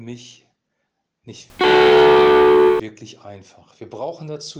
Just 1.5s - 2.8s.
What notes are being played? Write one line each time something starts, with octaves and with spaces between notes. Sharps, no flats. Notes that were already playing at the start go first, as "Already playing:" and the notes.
F#4 A4